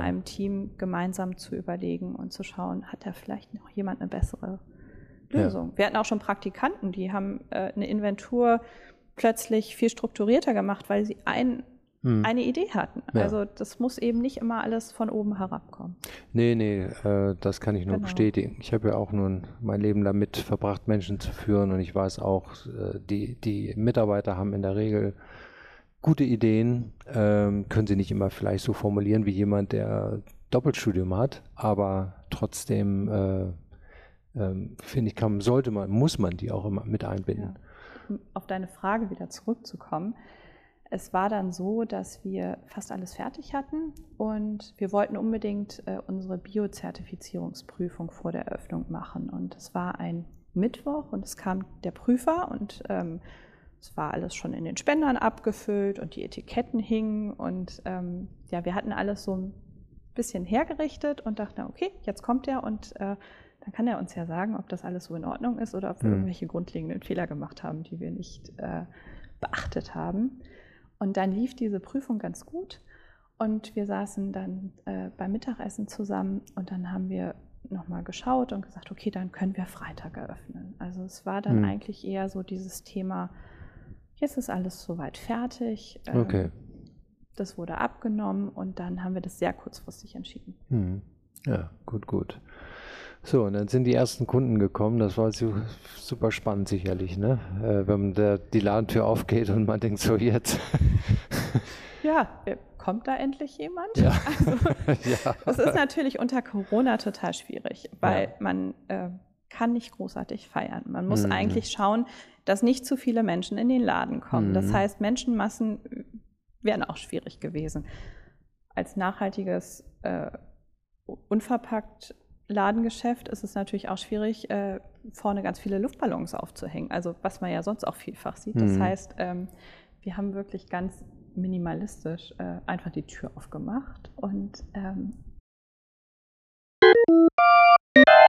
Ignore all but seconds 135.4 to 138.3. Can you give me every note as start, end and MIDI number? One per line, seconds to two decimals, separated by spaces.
136.82 136.93 66
136.82 136.93 69
136.82 136.93 79
136.82 136.93 80
136.82 136.93 83
136.82 136.93 84
136.95 137.04 70
137.08 137.28 64
137.38 137.76 77
137.38 137.76 86
137.96 138.03 60
137.96 138.03 74
137.96 138.03 94
138.07 138.26 75
138.07 138.26 76
138.07 138.26 78
138.07 138.26 79
138.07 138.26 81
138.07 138.26 84